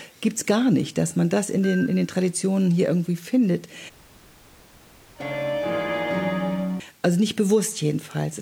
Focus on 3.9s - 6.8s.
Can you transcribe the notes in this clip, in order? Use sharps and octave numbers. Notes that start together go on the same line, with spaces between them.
D2 C#3 D4 D#4 C#5 D5 F5
G#2 E3 F3 A#3 G#4
E2 F3 F#3 C#4